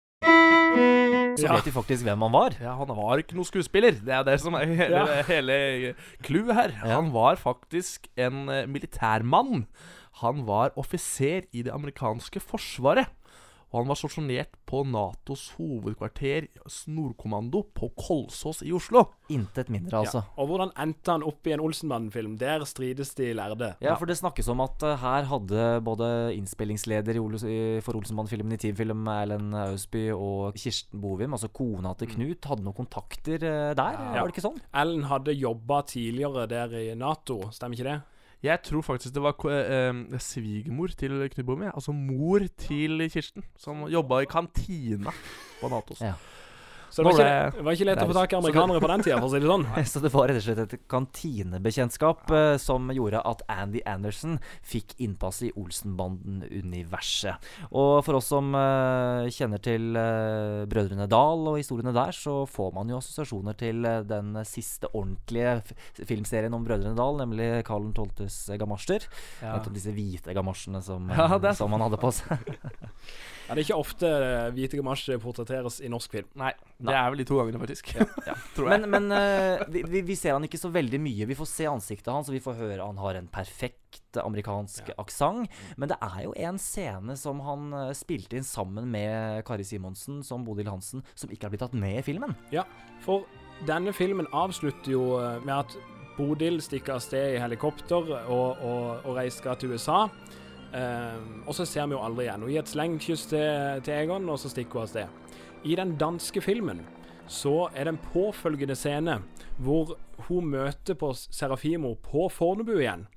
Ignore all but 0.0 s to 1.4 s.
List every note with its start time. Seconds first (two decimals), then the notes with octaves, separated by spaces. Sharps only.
0.24 E4
0.73 B3